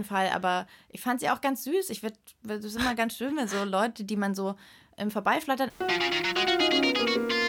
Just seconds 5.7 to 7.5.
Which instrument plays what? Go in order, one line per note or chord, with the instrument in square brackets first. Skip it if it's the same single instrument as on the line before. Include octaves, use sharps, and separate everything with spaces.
[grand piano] F#4
[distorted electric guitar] F3 [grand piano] F4
[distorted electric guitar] C#3
D#3
F#3
[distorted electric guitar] G#3 [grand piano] F#4
[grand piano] F4 [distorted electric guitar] F#4
[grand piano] D#4 [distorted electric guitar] G#4
[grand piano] C#4 [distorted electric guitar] G#4
[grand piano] B3 [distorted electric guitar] A#4
[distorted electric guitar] G#4
[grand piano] A#3
[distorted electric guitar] F#4
[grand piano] A#3
[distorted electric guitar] F4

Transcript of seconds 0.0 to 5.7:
Fall, aber ich fand sie auch ganz süß. Ich würde, es ist immer ganz schön, wenn so Leute, die man so im Vorbeiflattern